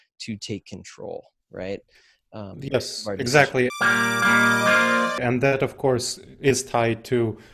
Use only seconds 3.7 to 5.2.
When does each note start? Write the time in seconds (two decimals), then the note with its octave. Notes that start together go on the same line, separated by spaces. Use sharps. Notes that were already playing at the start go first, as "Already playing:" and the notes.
Already playing: D6
3.81 A#2 G3 A#3
4.22 A#2 G3 A#3 D#5
4.66 F3 A#3 F4 D5